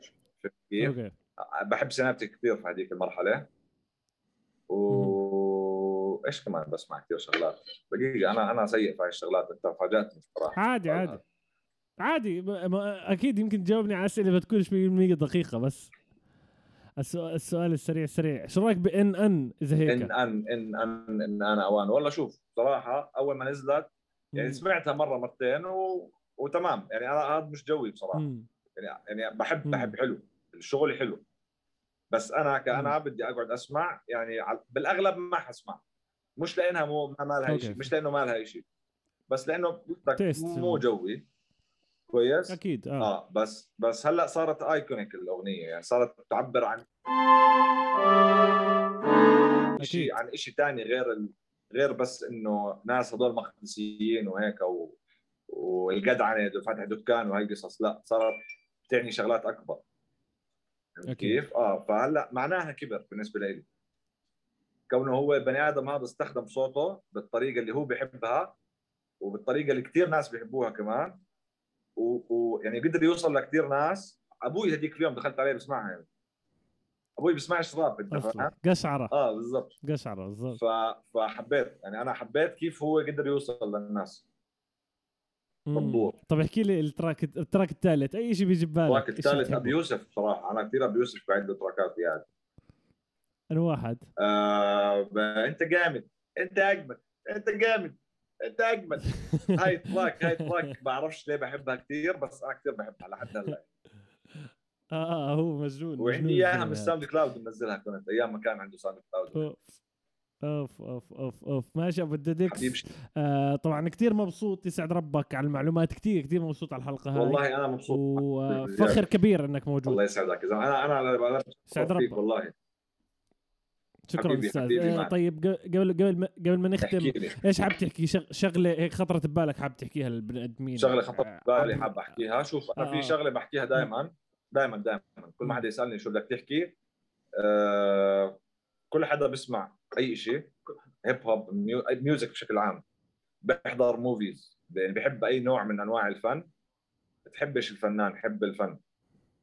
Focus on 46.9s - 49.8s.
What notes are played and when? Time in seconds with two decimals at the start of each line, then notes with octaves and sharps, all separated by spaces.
47.08 C4 A5 C6
47.96 G3 G#4 D5 E5
49.04 D3 A3 B3 D#4 G#5 A#5